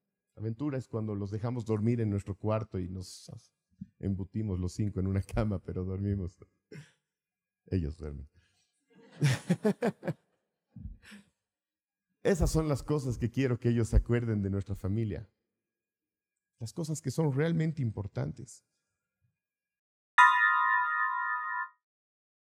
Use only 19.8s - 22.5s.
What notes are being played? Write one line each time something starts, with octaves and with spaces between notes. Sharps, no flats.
B5 C6 D#6 F6 A6 A#6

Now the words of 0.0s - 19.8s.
Aventura es cuando los dejamos dormir en nuestro cuarto y nos embutimos los cinco en una cama, pero dormimos. Ellos duermen. Esas son las cosas que quiero que ellos se acuerden de nuestra familia las cosas que son realmente importantes.